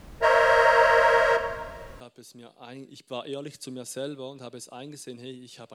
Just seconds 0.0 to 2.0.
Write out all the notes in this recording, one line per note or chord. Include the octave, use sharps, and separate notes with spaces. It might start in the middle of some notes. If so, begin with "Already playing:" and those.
A#4 C5 C#5 D#5 E5 A#5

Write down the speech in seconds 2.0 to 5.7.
habe es mir ein, ich war ehrlich zu mir selber und habe es eingesehen, hey, ich habe